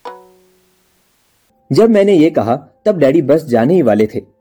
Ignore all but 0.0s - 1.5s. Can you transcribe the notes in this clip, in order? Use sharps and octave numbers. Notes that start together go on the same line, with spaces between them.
F#3 B4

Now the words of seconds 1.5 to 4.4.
जब मैंने ये कहा तब डैडी बस जाने ही वाले थे।